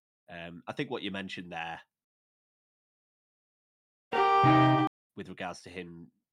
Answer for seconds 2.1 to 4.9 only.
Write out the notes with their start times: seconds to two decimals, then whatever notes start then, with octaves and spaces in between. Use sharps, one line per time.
4.13 G4 A#4
4.43 C3 D#4 G5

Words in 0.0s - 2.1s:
Um, I think what you mentioned there,